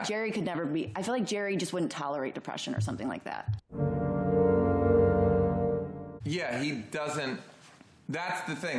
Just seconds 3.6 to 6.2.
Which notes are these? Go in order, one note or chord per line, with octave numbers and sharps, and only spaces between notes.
F#1 C#2 G2 D3 A#3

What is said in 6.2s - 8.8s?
Yeah, he doesn't. That's the thing.